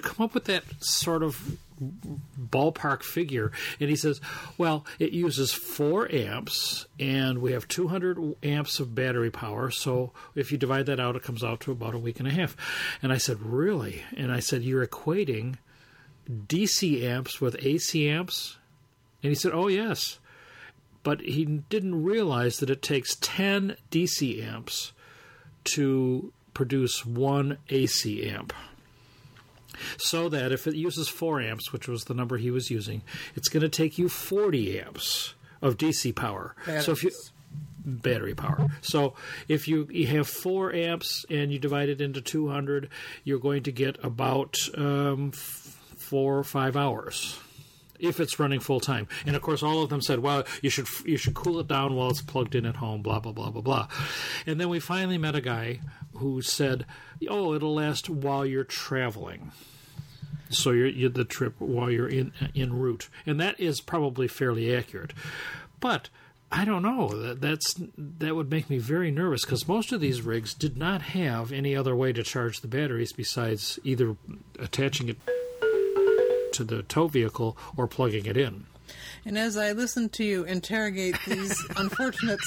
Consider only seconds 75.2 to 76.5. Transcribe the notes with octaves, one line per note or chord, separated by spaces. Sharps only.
B4
A4
G4
G4
A4
B4
B4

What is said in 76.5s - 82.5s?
to the tow vehicle or plugging it in. And as I listen to you interrogate these unfortunate